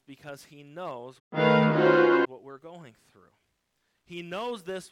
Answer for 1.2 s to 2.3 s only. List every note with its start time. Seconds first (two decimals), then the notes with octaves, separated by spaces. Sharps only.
1.34 D#3 A3 A#4 B4 F5
1.71 C#4 D#4 F4 F#4 B4 C5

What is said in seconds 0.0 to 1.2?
because he knows